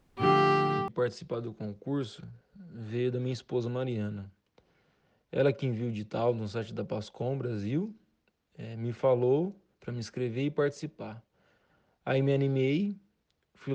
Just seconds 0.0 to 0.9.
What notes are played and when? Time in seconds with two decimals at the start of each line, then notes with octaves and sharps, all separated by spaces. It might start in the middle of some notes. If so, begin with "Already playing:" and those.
0.19 A2 D3 F3 G4